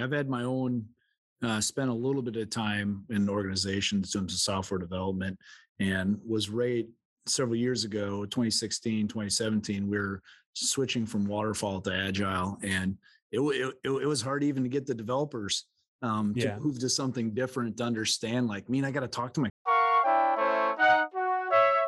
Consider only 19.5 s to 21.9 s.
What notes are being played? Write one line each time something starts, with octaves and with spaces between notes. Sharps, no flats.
A#4 F5 F#5 C#6
D4 E4 C#5 E5 G5
A3 C#4 E4 C5 C#5 E5
D#4 F#5
F#4
C#5 E5